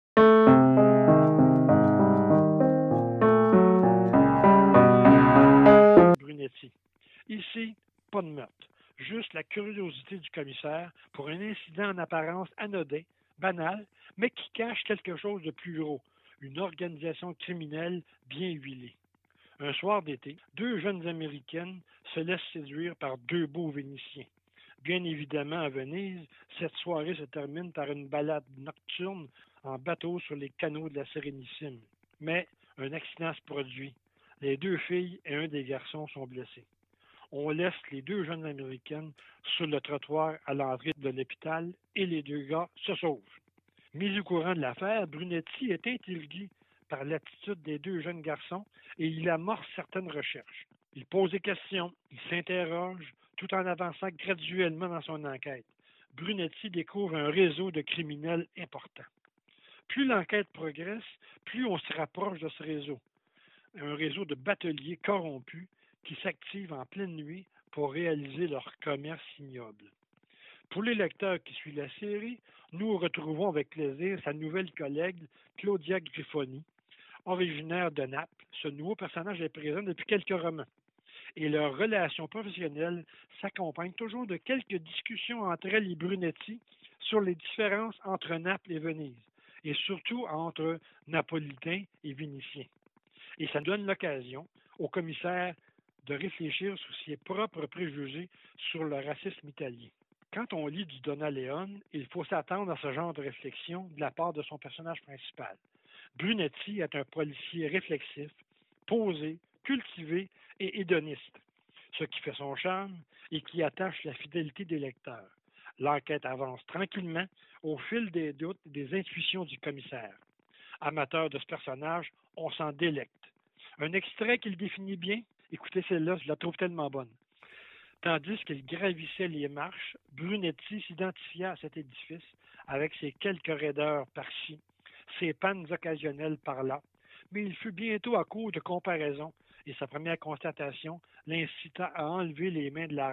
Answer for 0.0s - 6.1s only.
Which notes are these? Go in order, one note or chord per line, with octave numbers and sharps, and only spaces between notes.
A3
C3
G#3
D#3
C3
G#2
G3
D#3
C4
A#2
A3
F#3
A#2
C#2
G3
B2
C#2
C#3
G#3
F3